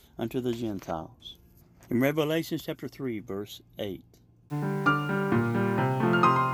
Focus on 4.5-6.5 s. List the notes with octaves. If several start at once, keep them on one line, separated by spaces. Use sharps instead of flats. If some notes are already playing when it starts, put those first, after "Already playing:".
Already playing: D3
G3
D3 D6 F6
G3
A#2
G3
C3
F3 A3
F6
C3 C6 D#6
C6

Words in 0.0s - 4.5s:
unto the Gentiles. In Revelation chapter 3, verse 8.